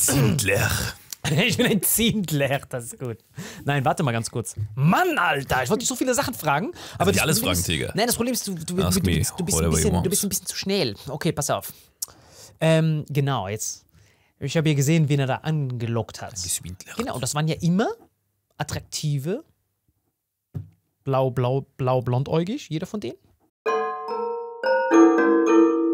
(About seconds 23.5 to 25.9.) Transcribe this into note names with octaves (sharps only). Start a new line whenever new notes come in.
A4 D5 F#5 C6
A#4 A#5
C5 A#5
D4 E4 A4 A#4 F#5 D6
C#4 F#4 A#4 D5
E4 F4 A4 A#4 D6